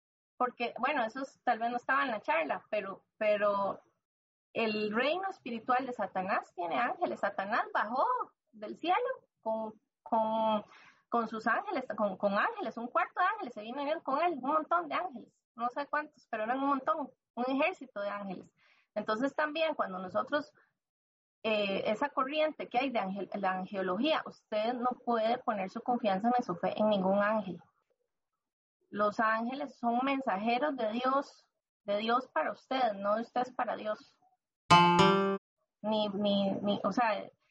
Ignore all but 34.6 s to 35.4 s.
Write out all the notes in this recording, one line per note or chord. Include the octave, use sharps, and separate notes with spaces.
F3
G3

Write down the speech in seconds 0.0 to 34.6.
porque, bueno, eso tal vez no estaba en la charla, pero, pero el reino espiritual de Satanás tiene ángeles. Satanás bajó del cielo con, con, sus ángeles, con, con, ángeles, un cuarto de ángeles, se vino con él, un montón de ángeles, no sé cuántos, pero eran un montón, un ejército de ángeles. Entonces también cuando nosotros, eh, esa corriente que hay de la angelología, usted no puede poner su confianza en su fe en ningún ángel. Los ángeles son mensajeros de Dios, de Dios para ustedes, no de ustedes para Dios.